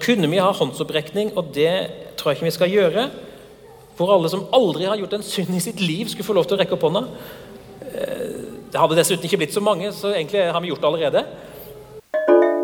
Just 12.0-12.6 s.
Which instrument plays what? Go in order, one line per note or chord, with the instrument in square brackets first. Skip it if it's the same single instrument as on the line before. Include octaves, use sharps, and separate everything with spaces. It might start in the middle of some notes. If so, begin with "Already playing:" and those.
[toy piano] D#5
D4 F4 A4 C5 D5
E5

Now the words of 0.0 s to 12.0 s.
kunne vi ha håndsopprekning, og det ikke vi skal gjøre. Hvor alle som aldri har gjort en synd i sitt liv, skulle få lov til å rekke opp hånda. Eh, det hadde dessuten ikke blitt så mange, så egentlig har vi gjort det allerede.